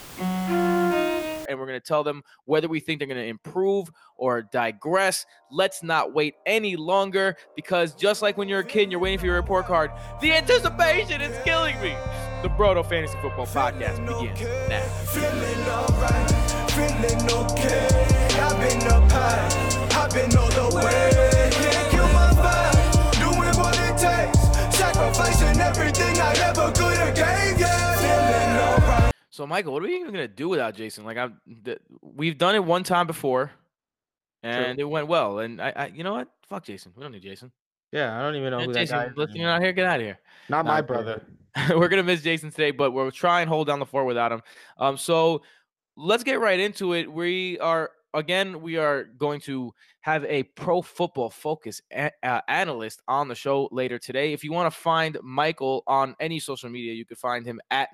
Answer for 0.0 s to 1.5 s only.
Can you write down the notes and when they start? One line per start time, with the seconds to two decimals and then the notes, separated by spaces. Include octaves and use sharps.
0.18 F#3
0.48 F4
0.93 D#4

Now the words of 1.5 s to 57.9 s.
And we're going to tell them whether we think they're going to improve or digress. Let's not wait any longer because just like when you're a kid and you're waiting for your report card, the anticipation is killing me. The Brodo Fantasy Football Podcast begins now. Feeling okay. I've been up high, I've been all the way. Can't kill my vibe, doing what it takes. Sacrificing everything I ever could have gave, yeah. Feeling alright. So, Michael, what are we even gonna do without Jason? Like, I'm, th- we've done it one time before, and it went well. And I, I, you know what? Fuck Jason. We don't need Jason. Yeah, I don't even know Yeah, who that Jason, guy is. listen, you're anymore. not here. Get out of here. Not my Not brother. We're gonna miss Jason today, but we'll try and hold down the fort without him. Um, so let's get right into it. We are again, we are going to have a pro football focus a- uh, analyst on the show later today. If you want to find Michael on any social media, you can find him at